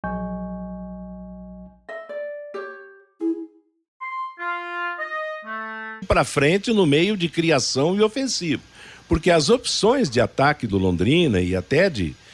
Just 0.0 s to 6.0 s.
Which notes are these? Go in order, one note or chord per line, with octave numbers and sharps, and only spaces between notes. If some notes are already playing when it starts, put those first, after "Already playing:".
A#1 F#3 D#5 G#5 C#6 G6
D#5 E5
D5
G4 C#5
E4 G#4
C6
F4
D#5
A3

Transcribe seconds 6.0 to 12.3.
para frente, no meio de criação e ofensivo. Porque as opções de ataque do Londrina e até de,